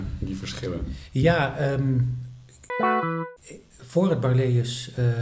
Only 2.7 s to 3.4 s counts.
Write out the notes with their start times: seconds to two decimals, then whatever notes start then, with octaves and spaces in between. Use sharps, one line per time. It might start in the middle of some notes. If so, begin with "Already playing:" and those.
Already playing: B4
2.79 A3 F#4
3.03 E3